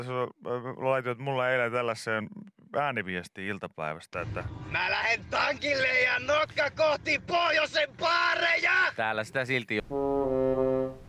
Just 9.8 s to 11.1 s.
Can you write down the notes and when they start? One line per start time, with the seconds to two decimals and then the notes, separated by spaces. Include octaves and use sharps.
9.91 C#3
10.24 C3
10.56 C3